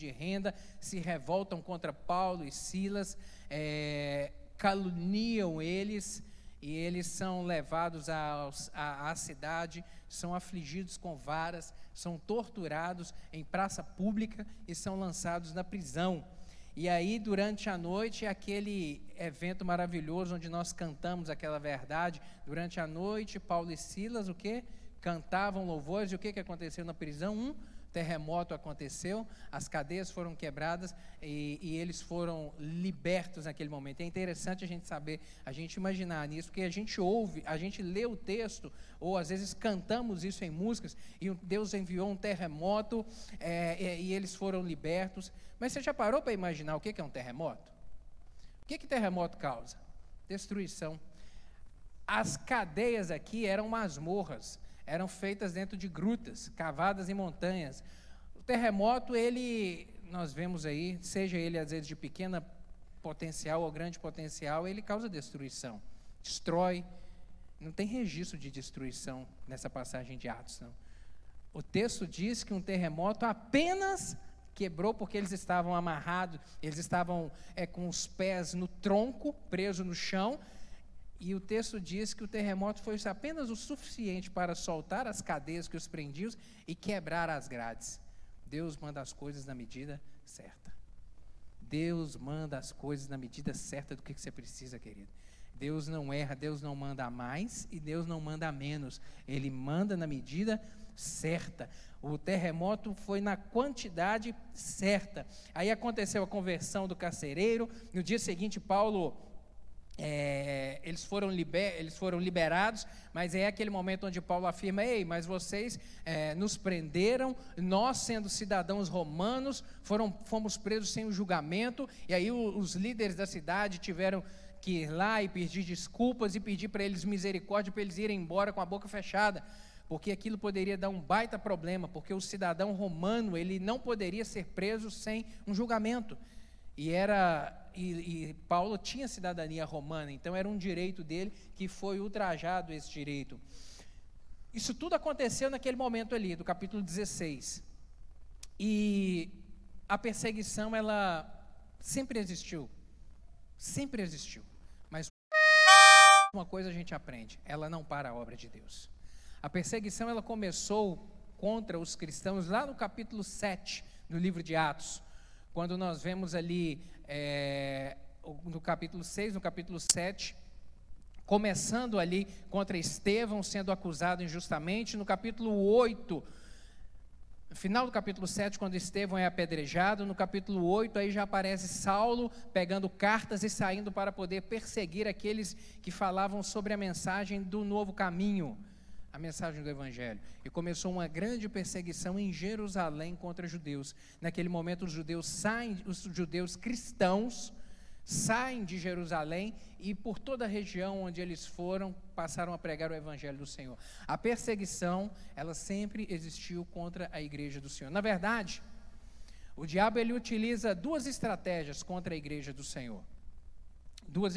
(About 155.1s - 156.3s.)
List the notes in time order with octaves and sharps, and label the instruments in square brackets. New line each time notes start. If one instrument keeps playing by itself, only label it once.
[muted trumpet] D#5
[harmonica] G5 D6